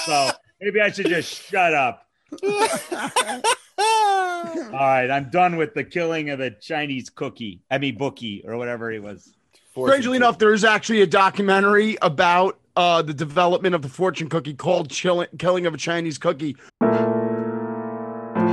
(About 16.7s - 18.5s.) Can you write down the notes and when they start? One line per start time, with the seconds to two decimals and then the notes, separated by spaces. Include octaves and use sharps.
16.81 A#2 A3 E4 A#4
18.35 A2 F3